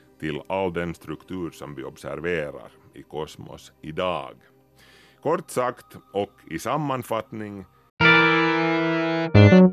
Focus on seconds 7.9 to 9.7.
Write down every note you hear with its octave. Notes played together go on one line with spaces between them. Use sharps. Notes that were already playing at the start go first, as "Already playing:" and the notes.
E3 A#4 D5
G#2 D4
F#3